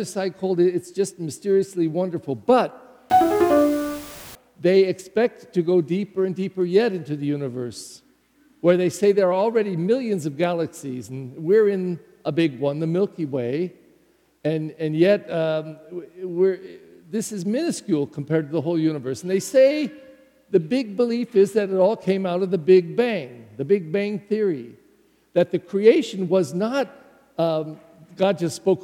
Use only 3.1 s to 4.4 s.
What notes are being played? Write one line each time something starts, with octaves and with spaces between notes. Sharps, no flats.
F#5
E4
G#4
F4
D4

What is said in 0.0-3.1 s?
side cold. It's just mysteriously wonderful. But